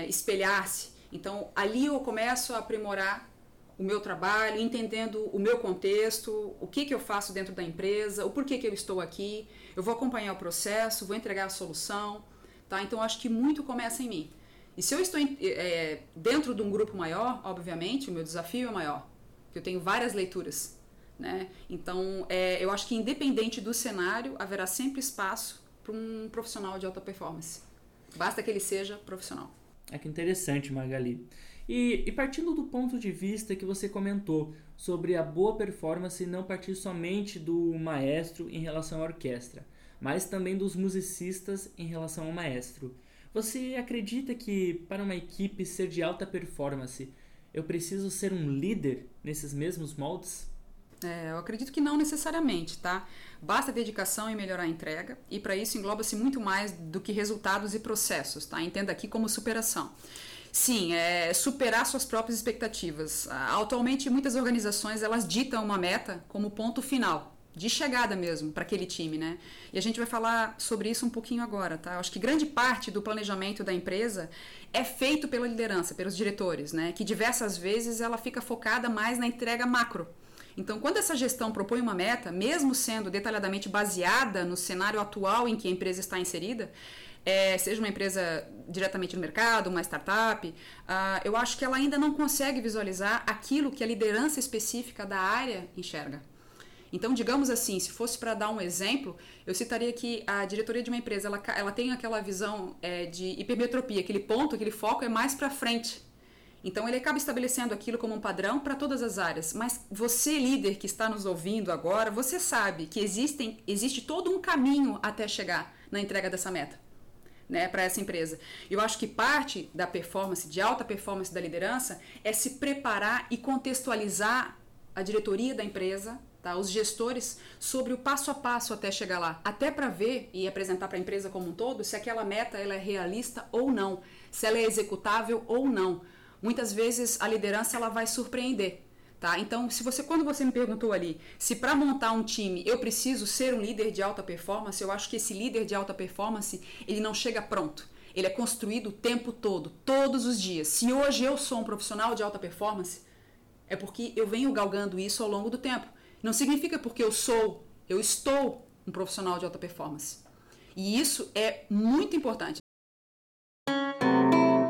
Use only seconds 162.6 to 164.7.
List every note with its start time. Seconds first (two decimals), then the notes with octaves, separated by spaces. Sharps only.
163.67 C#4
164.01 C3 F#3 A3 B3
164.32 E4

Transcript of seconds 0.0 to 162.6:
Espelhar-se. Então ali eu começo a aprimorar o meu trabalho, entendendo o meu contexto, o que, que eu faço dentro da empresa, o porquê que eu estou aqui, eu vou acompanhar o processo, vou entregar a solução, tá? Então acho que muito começa em mim. E se eu estou é, dentro de um grupo maior, obviamente o meu desafio é maior, porque eu tenho várias leituras, né? Então é, eu acho que independente do cenário haverá sempre espaço para um profissional de alta performance. Basta que ele seja profissional. É que interessante, Magali. E, e partindo do ponto de vista que você comentou sobre a boa performance não partir somente do maestro em relação à orquestra, mas também dos musicistas em relação ao maestro. Você acredita que para uma equipe ser de alta performance eu preciso ser um líder nesses mesmos moldes? É, eu acredito que não necessariamente, tá? Basta dedicação e melhorar a entrega, e para isso engloba-se muito mais do que resultados e processos, tá? Entenda aqui como superação. Sim, é superar suas próprias expectativas. Ah, Atualmente, muitas organizações elas ditam uma meta como ponto final, de chegada mesmo para aquele time, né? E a gente vai falar sobre isso um pouquinho agora, tá? Acho que grande parte do planejamento da empresa é feito pela liderança, pelos diretores, né? Que diversas vezes ela fica focada mais na entrega macro. Então, quando essa gestão propõe uma meta, mesmo sendo detalhadamente baseada no cenário atual em que a empresa está inserida, é, seja uma empresa diretamente no mercado, uma startup, ah, eu acho que ela ainda não consegue visualizar aquilo que a liderança específica da área enxerga. Então, digamos assim, se fosse para dar um exemplo, eu citaria que a diretoria de uma empresa ela, ela tem aquela visão é, de hipermetropia, aquele ponto, aquele foco é mais para frente. Então ele acaba estabelecendo aquilo como um padrão para todas as áreas. Mas você, líder que está nos ouvindo agora, você sabe que existem, existe todo um caminho até chegar na entrega dessa meta. Né, para essa empresa. Eu acho que parte da performance, de alta performance da liderança, é se preparar e contextualizar a diretoria da empresa, tá, os gestores, sobre o passo a passo até chegar lá. Até para ver e apresentar para a empresa como um todo se aquela meta ela é realista ou não, se ela é executável ou não. Muitas vezes a liderança ela vai surpreender. Tá? Então, se você quando você me perguntou ali, se para montar um time eu preciso ser um líder de alta performance, eu acho que esse líder de alta performance, ele não chega pronto. Ele é construído o tempo todo, todos os dias. Se hoje eu sou um profissional de alta performance, é porque eu venho galgando isso ao longo do tempo. Não significa porque eu sou, eu estou um profissional de alta performance. E isso é muito importante.